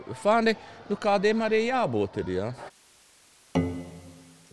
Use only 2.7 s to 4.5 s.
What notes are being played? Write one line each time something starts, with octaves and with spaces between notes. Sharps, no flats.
F2